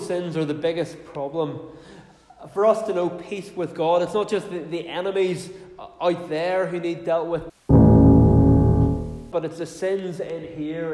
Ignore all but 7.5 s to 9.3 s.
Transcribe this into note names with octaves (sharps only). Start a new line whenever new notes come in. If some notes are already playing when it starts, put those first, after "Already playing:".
D#1 A1